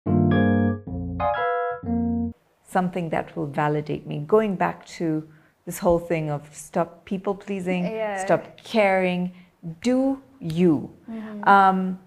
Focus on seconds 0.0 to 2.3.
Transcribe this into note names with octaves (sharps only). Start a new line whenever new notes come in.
G2 D#3 A3 A#3 F4
G2 A#3 G#4 C5 D6 G#6
A#1 F2
D5 F5 F#5 G#5 C6 D#6
B4 F5 B5 E6 F6 G#6
F2 A#3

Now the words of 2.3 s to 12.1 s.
something that will validate me. Going back to this whole thing of stop people pleasing, Yeah. stop caring, do you. Um,